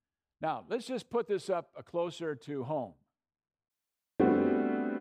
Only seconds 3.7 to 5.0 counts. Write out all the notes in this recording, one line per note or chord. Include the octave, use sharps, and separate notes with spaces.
G3 A3 B3 C4 D4 F#4